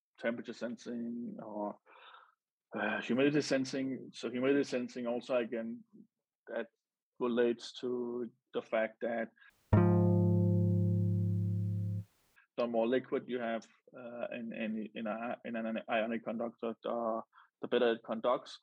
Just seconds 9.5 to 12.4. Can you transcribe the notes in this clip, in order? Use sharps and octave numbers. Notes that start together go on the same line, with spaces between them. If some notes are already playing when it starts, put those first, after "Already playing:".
G#2 F3